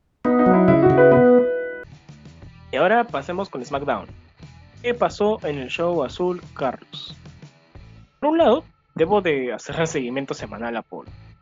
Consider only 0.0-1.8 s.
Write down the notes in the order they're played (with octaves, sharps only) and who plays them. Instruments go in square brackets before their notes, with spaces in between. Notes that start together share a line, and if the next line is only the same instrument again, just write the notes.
[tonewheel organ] B3 [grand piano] D#4
[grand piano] D#4
[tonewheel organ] F#3
[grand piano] E4
[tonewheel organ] C#3 [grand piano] E4
[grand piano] F#4
[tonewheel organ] C#3
[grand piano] B4
[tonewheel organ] B3 [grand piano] B4